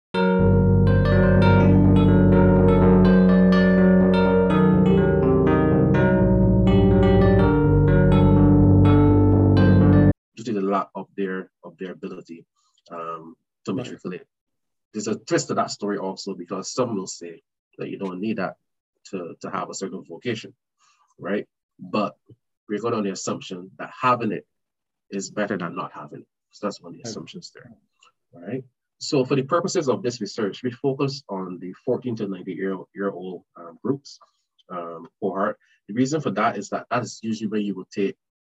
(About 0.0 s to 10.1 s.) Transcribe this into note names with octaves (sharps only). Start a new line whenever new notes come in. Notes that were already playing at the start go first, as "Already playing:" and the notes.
F#3 A#4
G1
G1
F#2 C5
D5
F#3
C5
G1
A#4
F#2 D4
F#2
A4
F#3
F#3 A#4
F#2
A4
F#2
F#2 C5
F#2 D5
F#3 D5
F#3
F#2
A#4
F#2
D#3 A4
C2
G4
F#3
C3
D#3
C2
F#3 D#4
A1
A1
G2 G4
F#3
G4
A1
D5
D3 A#4
G1
F#3
G2 A4
D3
G1
D3 A4
G1
G1
F#2 C5
D3
D5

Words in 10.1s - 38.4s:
due to the lack of their of their ability um, to matriculate. There's a twist to that story also because some will say that you don't need that to, to have a certain vocation, right? But we're going on the assumption that having it is better than not having it. So that's one of the assumptions there, right? So for the purposes of this research, we focus on the 14 to 90 year, year old um, groups um, cohort. The reason for that is that that is usually where you will take